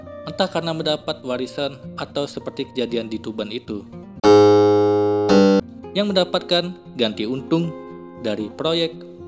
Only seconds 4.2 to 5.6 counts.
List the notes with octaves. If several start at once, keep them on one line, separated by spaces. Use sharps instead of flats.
G#2
G2